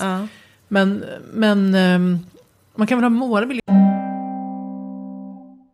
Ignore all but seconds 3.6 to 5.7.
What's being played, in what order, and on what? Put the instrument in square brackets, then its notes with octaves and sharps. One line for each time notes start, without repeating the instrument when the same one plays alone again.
[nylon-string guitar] G3 C4 D5 D#5 G5